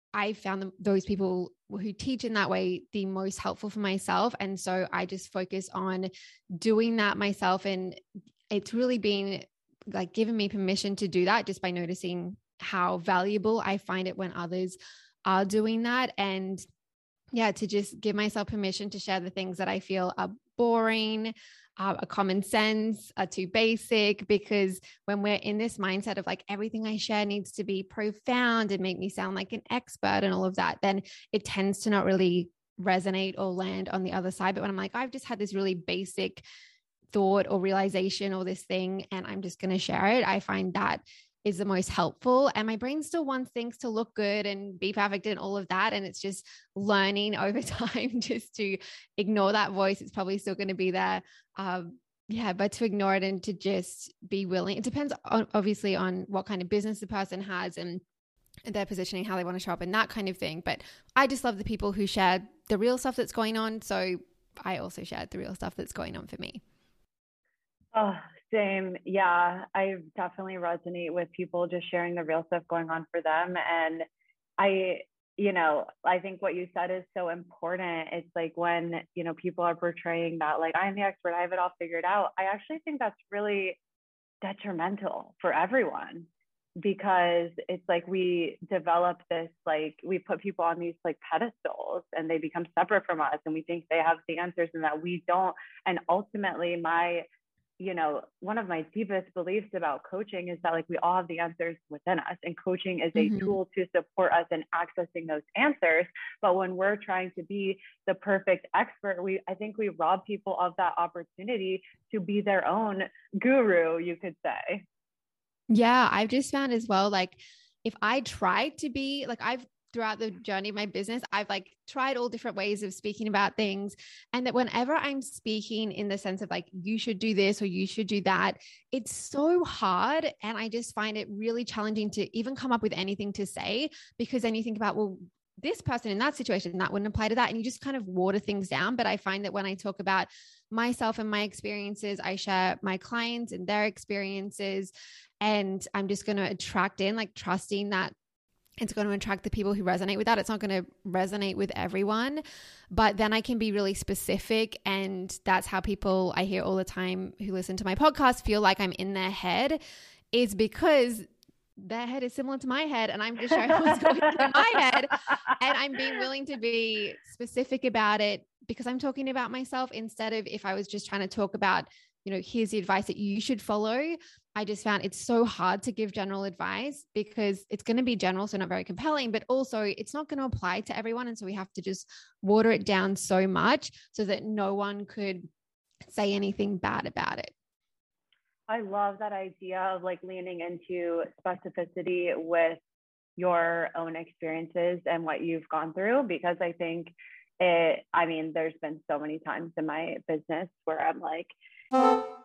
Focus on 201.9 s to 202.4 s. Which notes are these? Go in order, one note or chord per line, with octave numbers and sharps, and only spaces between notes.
B3 C4 A4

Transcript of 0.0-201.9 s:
I found them, those people who teach in that way the most helpful for myself. And so I just focus on doing that myself. And it's really been like giving me permission to do that just by noticing how valuable I find it when others are doing that. And yeah, to just give myself permission to share the things that I feel are boring, uh, a common sense, are too basic. Because when we're in this mindset of like everything I share needs to be profound and make me sound like an expert and all of that, then it tends to not really resonate or land on the other side. But when I'm like, I've just had this really basic thought or realization or this thing, and I'm just going to share it, I find that is the most helpful. And my brain still wants things to look good and be perfect and all of that. And it's just learning over time just to ignore that voice. It's probably still going to be there. Um, yeah, but to ignore it and to just be willing. It depends on, obviously on what kind of business the person has and their positioning, how they want to show up, and that kind of thing. But I just love the people who share the real stuff that's going on. So I also shared the real stuff that's going on for me. Oh, same. Yeah, I definitely resonate with people just sharing the real stuff going on for them. And I, you know, I think what you said is so important. It's like when, you know, people are portraying that, like, I'm the expert, I have it all figured out. I actually think that's really detrimental for everyone because it's like we develop this like we put people on these like pedestals and they become separate from us and we think they have the answers and that we don't and ultimately my you know, one of my deepest beliefs about coaching is that like we all have the answers within us, and coaching is a mm-hmm. tool to support us in accessing those answers. But when we're trying to be the perfect expert, we I think we rob people of that opportunity to be their own guru, you could say. Yeah, I've just found as well, like if I try to be like I've throughout the journey of my business, I've like tried all different ways of speaking about things. And that whenever I'm speaking in the sense of like, you should do this or you should do that, it's so hard. And I just find it really challenging to even come up with anything to say because then you think about, well, this person in that situation, that wouldn't apply to that. And you just kind of water things down. But I find that when I talk about myself and my experiences, I share my clients and their experiences. And I'm just going to attract in, like, trusting that it's going to attract the people who resonate with that. It's not going to resonate with everyone, but then I can be really specific. And that's how people I hear all the time who listen to my podcast feel like I'm in their head, is because their head is similar to my head. And I'm just showing what's going on in my head. And I'm being willing to be specific about it because I'm talking about myself instead of if I was just trying to talk about you know, here's the advice that you should follow. I just found it's so hard to give general advice because it's going to be general, so not very compelling, but also it's not going to apply to everyone. And so we have to just water it down so much so that no one could say anything bad about it. I love that idea of like leaning into specificity with your own experiences and what you've gone through because I think it, I mean, there's been so many times in my business where I'm like,